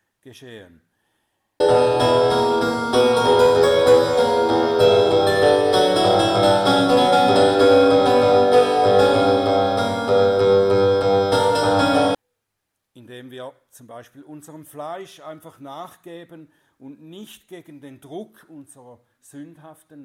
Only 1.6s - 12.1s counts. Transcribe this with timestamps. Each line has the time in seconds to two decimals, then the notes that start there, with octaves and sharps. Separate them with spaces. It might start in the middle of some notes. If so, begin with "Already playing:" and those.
Already playing: E2 D4
1.69 B2
2.00 E2 E4
2.30 A#3
2.61 A#3
2.93 B2 F#4
3.17 A#4
3.25 E2
3.39 B4
3.55 E2
3.63 C#5
3.86 E2 B4
4.18 A#3
4.49 E2
4.79 G2 E5
5.11 G2
5.27 D5
5.42 D3
5.73 F#3 F#4
5.96 E4
6.04 G2
6.19 E4
6.35 G2
6.43 D4
6.65 F#3 C#4
6.89 B3
6.97 F#3
7.13 C#4
7.28 G2
7.36 D4
7.59 G2 C#4
7.91 G2
8.06 B3
8.22 G2
8.52 D3 B3
8.84 G2
8.99 C#4
9.14 G2
9.46 G2
9.78 A#3
10.08 G2
10.39 G2
10.70 G2
11.01 G2
11.32 A#3 D4
11.55 D4
11.63 G2
11.79 C#4
11.95 D3